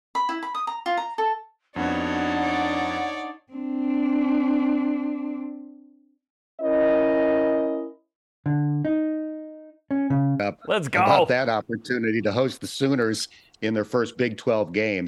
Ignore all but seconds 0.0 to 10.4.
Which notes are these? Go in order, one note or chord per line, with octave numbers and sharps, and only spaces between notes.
B5
E4
B5
D#6
A#5
F4
A#5
A4
F2 B3 D4 D#4 F#4 C#5 F#5
C#5 D5
C4 D4
C#4 E4 A#4 D#5
D3
D#4
C#4
C#3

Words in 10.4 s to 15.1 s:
up Let's go. about that opportunity to host the Sooners in their first Big 12 game.